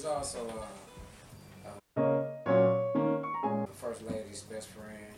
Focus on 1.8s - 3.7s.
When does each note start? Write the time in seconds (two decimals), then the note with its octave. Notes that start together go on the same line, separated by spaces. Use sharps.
1.96 C#3 A#3 C#4 D#5
2.46 A#2 F#3 C#4 C#5
2.95 D#3 A#3 C#4
3.23 C#6
3.34 A#5
3.43 A#2 G#3 C#4 G#4 G#5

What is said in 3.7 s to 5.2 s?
first lady's best friend,